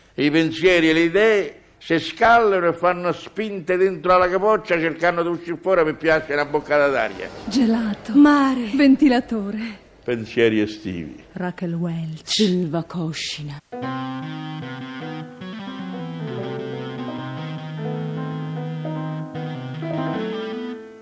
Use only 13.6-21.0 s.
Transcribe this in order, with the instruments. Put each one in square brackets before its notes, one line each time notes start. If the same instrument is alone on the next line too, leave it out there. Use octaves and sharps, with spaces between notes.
[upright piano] B3
[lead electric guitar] C3 [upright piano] C4
[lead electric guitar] D#3
[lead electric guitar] C3 [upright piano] B3
[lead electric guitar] C3
[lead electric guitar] D#3 [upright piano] B3
[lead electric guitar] F#3
A3
G3
[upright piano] C4
[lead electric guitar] F#3
[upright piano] B3
[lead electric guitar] E3
[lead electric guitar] D#3 [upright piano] A3
[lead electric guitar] C3 [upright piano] F#3
[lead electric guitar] B2 [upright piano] G3
[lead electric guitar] C3 [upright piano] A3
[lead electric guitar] C3
[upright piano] B3
[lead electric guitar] B2 [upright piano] C4
[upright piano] D#4
[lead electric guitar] C3 [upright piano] C4
[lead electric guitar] D#3 [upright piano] B3
[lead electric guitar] D#3
[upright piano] A3
B3
A3
C4
B3
D#4
C4
[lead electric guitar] D#3 [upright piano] B3
[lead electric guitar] C3
D#3
[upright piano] E4
D#4
[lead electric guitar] D#3 [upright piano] C4
[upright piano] B3
[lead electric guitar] F#3 [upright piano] A3
[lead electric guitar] G3
B3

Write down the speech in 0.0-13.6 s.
E I pensieri e le idee si scallano e fanno spinte dentro alla capoccia cercando di uscire fuori per piacere una boccata d'aria. Gelato. Mare. Ventilatore. Pensieri estivi. Raquel Welch. Silva Coscina.